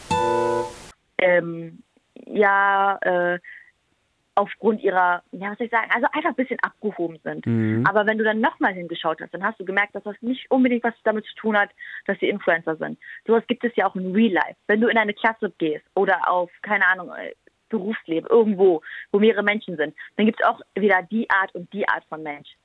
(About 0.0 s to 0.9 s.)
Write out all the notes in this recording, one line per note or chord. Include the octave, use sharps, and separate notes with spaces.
A#2 B4 A5